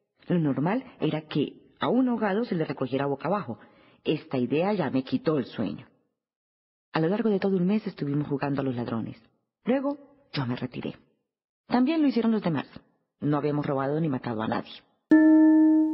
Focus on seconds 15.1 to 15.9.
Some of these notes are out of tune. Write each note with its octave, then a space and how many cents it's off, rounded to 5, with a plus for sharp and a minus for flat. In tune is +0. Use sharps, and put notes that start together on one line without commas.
D#4 +10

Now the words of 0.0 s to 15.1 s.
Lo normal era que a un ahogado se le recogiera boca abajo. Esta idea ya me quitó el sueño. A lo largo de todo un mes estuvimos jugando a los ladrones. Luego yo me retiré. También lo hicieron los demás. No habíamos robado ni matado a nadie.